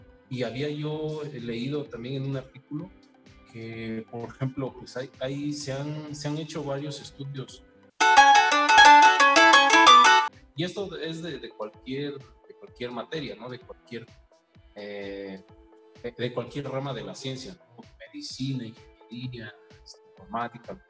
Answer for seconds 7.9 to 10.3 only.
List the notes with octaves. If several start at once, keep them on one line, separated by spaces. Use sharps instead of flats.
F#4 A4
C#4 G#5
F#4 A4
D4
F#4 A4
G#5
D4 A5
F#4 A4
C#4
E4 A4
C#4 C#6
E4 A4
B3 D6
F#4 A4